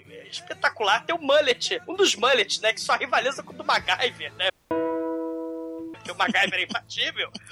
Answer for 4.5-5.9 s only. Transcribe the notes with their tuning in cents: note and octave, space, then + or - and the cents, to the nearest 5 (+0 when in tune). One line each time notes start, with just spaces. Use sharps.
E4 -25 B4 -10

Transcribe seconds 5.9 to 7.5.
Porque o MacGyver é imbatível.